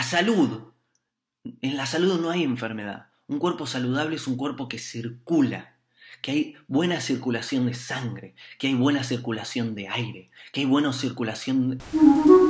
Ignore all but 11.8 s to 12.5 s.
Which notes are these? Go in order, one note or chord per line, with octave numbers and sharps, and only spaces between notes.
D#4
C#4
D#4
F#4